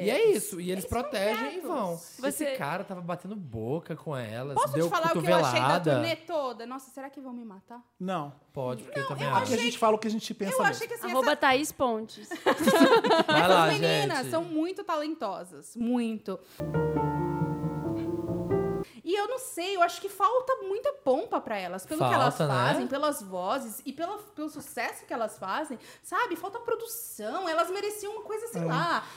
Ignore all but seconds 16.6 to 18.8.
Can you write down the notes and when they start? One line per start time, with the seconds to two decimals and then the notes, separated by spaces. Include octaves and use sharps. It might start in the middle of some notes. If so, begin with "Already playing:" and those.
Already playing: D#2 D3 F3 D5
16.74 D#2 A#4
16.96 D3 A4
17.18 F3
17.41 D#2
17.62 D#2
17.84 A2
18.06 F3
18.28 A#1
18.50 A#1 G4